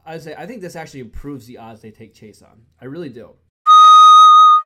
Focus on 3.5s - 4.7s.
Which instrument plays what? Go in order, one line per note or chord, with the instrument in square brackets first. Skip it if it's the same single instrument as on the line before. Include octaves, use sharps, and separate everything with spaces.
[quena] D#6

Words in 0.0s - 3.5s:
I would say. I think this actually improves the odds they take Chaisson. I really do.